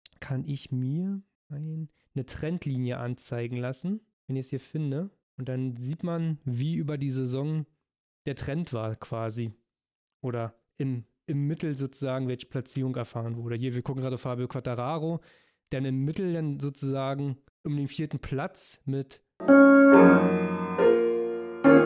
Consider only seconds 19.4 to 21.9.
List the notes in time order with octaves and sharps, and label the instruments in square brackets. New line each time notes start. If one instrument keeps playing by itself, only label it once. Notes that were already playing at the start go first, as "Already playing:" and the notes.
Already playing: [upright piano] F#3 A3 D#4
[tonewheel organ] C#4
[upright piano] F#2 F3 A#3 D#4 A4
A#3 F4 A#4
[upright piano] D#3 A#3 F4 [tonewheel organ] C#4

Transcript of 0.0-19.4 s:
kann ich mir ein, eine Trendlinie anzeigen lassen, wenn ich es hier finde. Und dann sieht man, wie über die Saison der Trend war quasi. Oder im, im Mittel sozusagen, welche Platzierung erfahren wurde. Hier, wir gucken gerade auf Fabio Quattararo, der im Mittel dann sozusagen um den vierten Platz mit